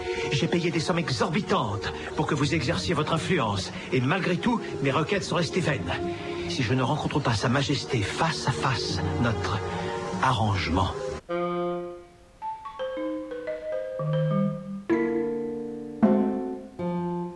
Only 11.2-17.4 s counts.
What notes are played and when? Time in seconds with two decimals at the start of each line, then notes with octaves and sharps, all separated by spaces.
11.30 F3
12.42 A5
12.65 C#6
12.79 C5
12.97 D#4
13.31 B4
13.47 D#5
13.72 C5
13.99 D#3
14.13 C5
14.31 G3
14.90 D3 A#3 E4 B6
16.03 G#3 A3 C4 F#4 A4
16.79 F3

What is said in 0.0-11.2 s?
J'ai payé des sommes exorbitantes pour que vous exerciez votre influence. Et malgré tout, mes requêtes sont restées vaines. Si je ne rencontre pas Sa Majesté face à face, notre arrangement